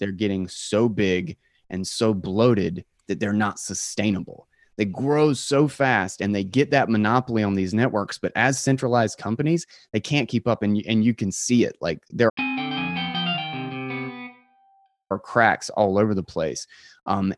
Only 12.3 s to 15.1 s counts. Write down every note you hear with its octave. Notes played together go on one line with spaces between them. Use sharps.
C4 G#5
D3 G5
G5
F2 G#5
B3 G5
F3 G5
F5
D#3 G5
C3
C3
B3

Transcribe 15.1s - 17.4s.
are cracks all over the place. Um,